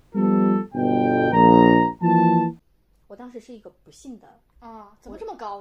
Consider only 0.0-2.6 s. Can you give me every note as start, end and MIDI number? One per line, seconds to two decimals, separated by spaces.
0.15 0.59 53
0.15 0.59 55
0.15 0.59 59
0.15 0.59 65
0.15 0.59 69
0.74 1.32 31
0.74 1.32 47
0.74 1.32 79
1.32 1.86 34
1.32 1.86 82
2.02 2.45 52
2.02 2.45 53
2.02 2.45 58
2.02 2.45 81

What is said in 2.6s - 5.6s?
我当时是一个不信的，啊，怎么这么高？